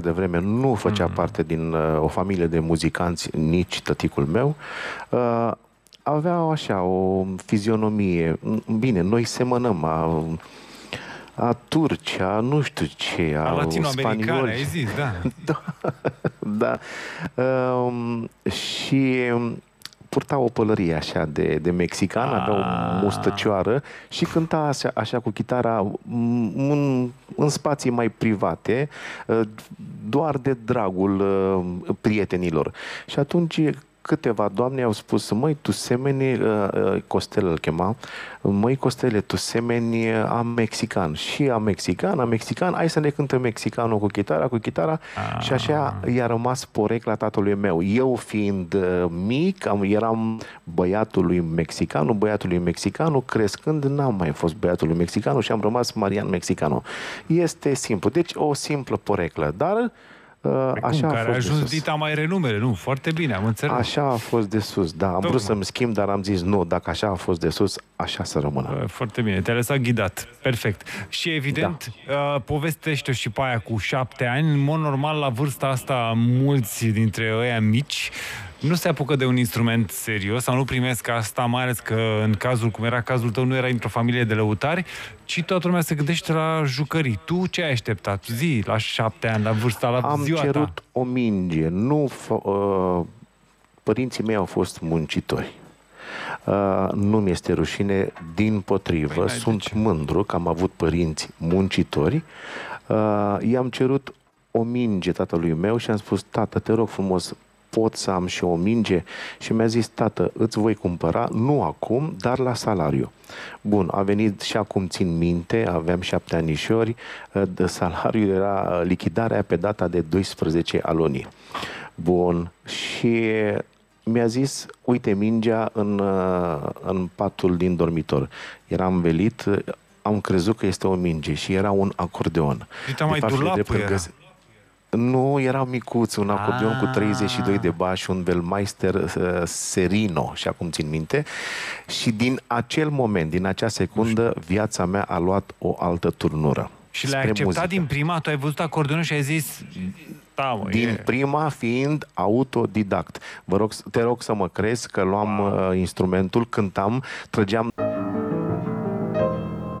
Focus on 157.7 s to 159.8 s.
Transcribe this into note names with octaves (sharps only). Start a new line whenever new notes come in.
A1 D#5
G2
A3
E3
B1
A2
G3
E3
D#5
E1 C5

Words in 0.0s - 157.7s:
devreme, nu făcea Mm. parte din uh, o familie de muzicanți, nici tăticul meu. Uh, avea așa o fizionomie. Bine, noi semănăm a, a Turcia, nu știu ce, a, A latinoamericane, spanioli. ai zis, da. Da, da. Um, și um, purta o pălărie așa de, de mexican, avea o mustăcioară și cânta așa, așa cu chitara m, în, în spații mai private, uh, doar de dragul uh, prietenilor. Și atunci câteva doamne au spus, măi, tu semeni, uh, uh, Costel îl chema, măi, Costele, tu semeni uh, a mexican. Și a mexican, a mexican, hai să ne cântăm mexicanul cu chitara, cu chitara. Și așa i-a rămas porecla tatălui meu. Eu fiind uh, mic, am, eram băiatul lui mexicanu, băiatul lui mexicanu, crescând n-am mai fost băiatul lui mexicanu și am rămas Marian Mexicanu. Este simplu. Deci o simplă poreclă, dar uh, Cum, așa a care a fost de ajuns sus. dita mai renumele, nu? Foarte bine, am înțeles. Așa a fost de sus, da. Am Tocmai. vrut să-mi schimb, dar am zis nu, dacă așa a fost de sus, așa să rămână. Bă, Foarte bine, te-ai lăsat ghidat. Perfect. Și evident, da. povestește și pe aia cu șapte ani. În mod normal, la vârsta asta, mulți dintre ăia mici nu se apucă de un instrument serios sau nu primesc asta, mai ales că în cazul, cum era cazul tău, nu era într-o familie de lăutari, ci toată lumea se gândește la jucării. Tu ce ai așteptat? Zi, la șapte ani, la vârsta, la Am ziua cerut ta. o minge. Nu, f- uh, părinții mei au fost muncitori. Uh, nu mi este rușine, din potrivă, Păi n-ai de sunt ce. mândru că am avut părinți muncitori. Uh, i-am cerut o minge tatălui meu și am spus, tată, te rog frumos, pot să am și o minge? Și mi-a zis, tată, îți voi cumpăra, nu acum, dar la salariu. Bun, a venit și acum țin minte, aveam șapte anișori, uh, de salariul era uh, lichidarea pe data de 12 a lunii. Bun, și mi-a zis, uite mingea în, uh, în patul din dormitor. Eram velit, uh, am crezut că este o minge și era un acordeon. Uite, mai De fapt, dulapul de drept, îl era. găs- Nu, era micuț, un acordeon cu Ah. 32 de bași, un Velmeister uh, Serino, și acum țin minte. Și din acel moment, din acea secundă, viața mea a luat o altă turnură. Și l-ai spre acceptat muzică. din prima, tu ai văzut acordeonul și ai zis, da, mă, Din e... prima fiind autodidact. Vă rog, te rog să mă crezi că luam wow. instrumentul, cântam, trăgeam